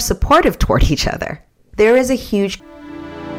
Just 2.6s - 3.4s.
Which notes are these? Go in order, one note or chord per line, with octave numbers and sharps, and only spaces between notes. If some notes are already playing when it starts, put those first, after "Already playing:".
Already playing: D4 E4
E2 C#3 E3 G3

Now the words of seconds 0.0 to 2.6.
supportive toward each other? There is a huge